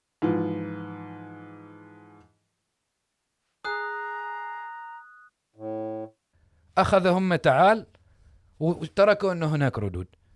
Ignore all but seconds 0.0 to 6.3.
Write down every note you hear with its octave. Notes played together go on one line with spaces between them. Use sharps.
G#2 E3 F3
G#4 A#5 D#6 F#6
A2